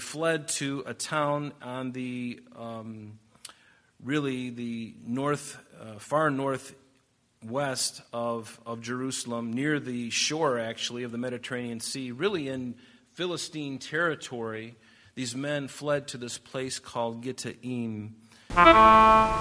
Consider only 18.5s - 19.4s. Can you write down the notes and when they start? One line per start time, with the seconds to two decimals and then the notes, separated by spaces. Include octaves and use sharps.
18.57 F3
18.65 E4
18.73 A3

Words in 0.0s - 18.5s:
fled to a town on the um, really the north, uh, far north west of, of Jerusalem, near the shore, actually, of the Mediterranean Sea, really in Philistine territory. These men fled to this place called Gittaim.